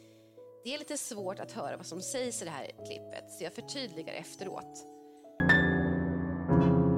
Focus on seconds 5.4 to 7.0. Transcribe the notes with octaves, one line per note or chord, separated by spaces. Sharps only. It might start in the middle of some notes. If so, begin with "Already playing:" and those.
Already playing: F2 D3 G#6
A6
F2 C#3 E3